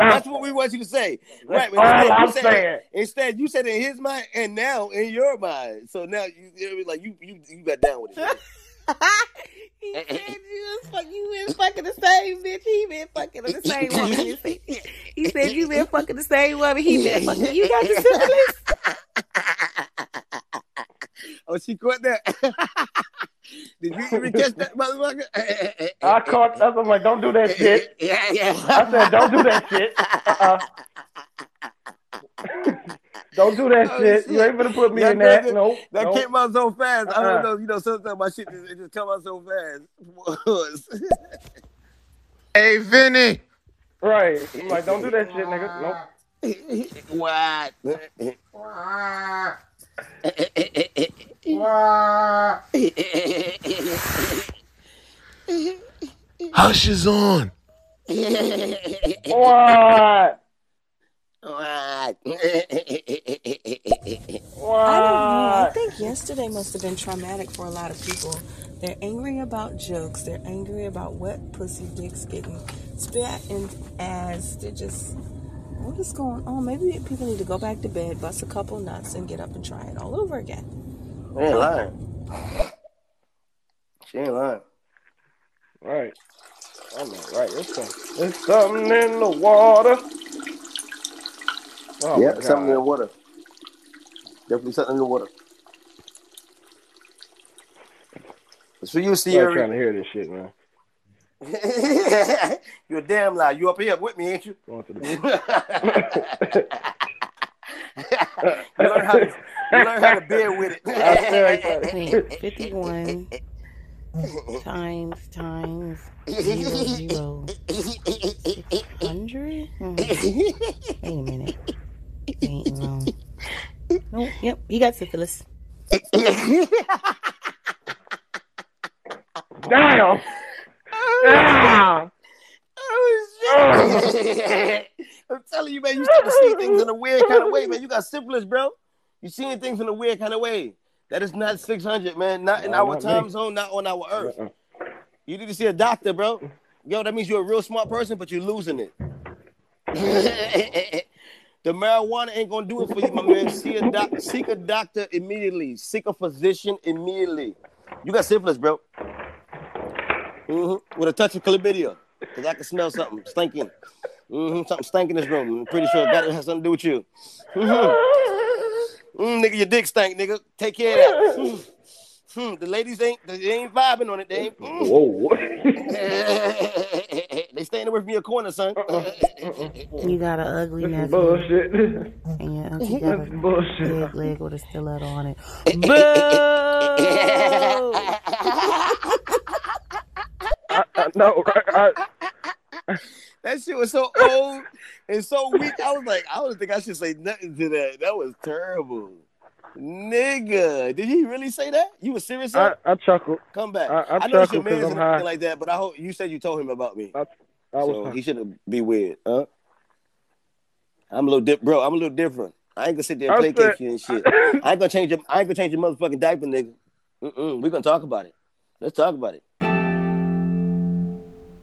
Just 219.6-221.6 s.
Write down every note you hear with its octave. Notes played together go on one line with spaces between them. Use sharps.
F2 A3 G4 A5